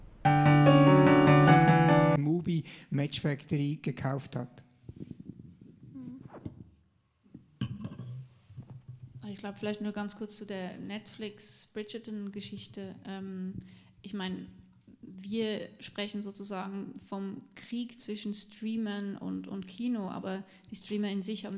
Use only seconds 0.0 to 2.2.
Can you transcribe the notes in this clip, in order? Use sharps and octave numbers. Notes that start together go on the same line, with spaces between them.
D3 G5
D3
C#4
F#3
D3
D3
E3 F#5
E3
D4